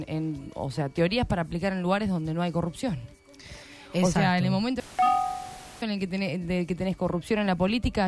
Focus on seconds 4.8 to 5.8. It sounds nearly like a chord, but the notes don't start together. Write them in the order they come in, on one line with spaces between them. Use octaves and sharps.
F#5 D#6 G5